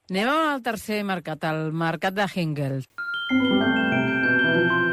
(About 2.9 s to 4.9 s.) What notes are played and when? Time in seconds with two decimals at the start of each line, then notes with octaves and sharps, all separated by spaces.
2.98 F6
3.14 G7
3.29 C4 C7
3.40 B3
3.45 G7
3.51 G3
3.60 A3 G6
3.76 E7
3.92 C3 D7
4.08 G6
4.23 B2 G6
4.39 E3 G7
4.54 F3 G6
4.70 C6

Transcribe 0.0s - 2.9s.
Anem al tercer mercat, el mercat de Hengels.